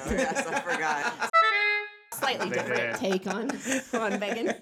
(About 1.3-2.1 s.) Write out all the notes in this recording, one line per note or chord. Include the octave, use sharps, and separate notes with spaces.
E5
A4
G#4